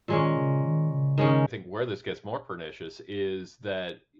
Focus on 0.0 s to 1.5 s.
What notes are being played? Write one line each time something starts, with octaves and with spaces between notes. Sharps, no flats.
A#2 D#3 G#3 C#4
C#3
D#3
C#3
D#3 G#3 C#4